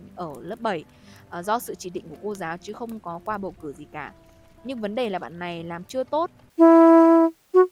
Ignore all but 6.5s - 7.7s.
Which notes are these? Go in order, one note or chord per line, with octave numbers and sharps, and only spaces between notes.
E4
F#4